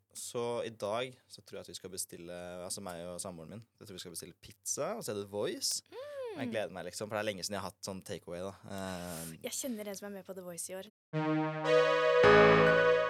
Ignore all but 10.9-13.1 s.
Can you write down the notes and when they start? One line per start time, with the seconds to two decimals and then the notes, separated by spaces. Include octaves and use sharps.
11.13 D#3
11.64 B4 C#5 D#5
12.23 A1 G#4 F#6
12.67 F#6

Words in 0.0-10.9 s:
så i dag, så tror jeg at vi skal bestille Altså meg og samboeren min. Jeg tror vi skal bestille pizza og se The Voice. Mm. Jeg gleder meg, liksom, for det er lenge siden jeg har hatt sånn takeaway. Ehm, Jeg kjenner en som er med på The Voice i år.